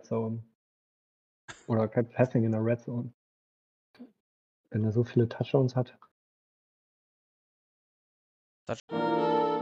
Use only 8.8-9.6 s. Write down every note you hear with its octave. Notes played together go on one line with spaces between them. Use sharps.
E3 A#3 D4 F4 A#4
A4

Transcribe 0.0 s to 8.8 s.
Zone. Oder kein Passing in der Red Zone wenn er so viele Touchdowns hat. Das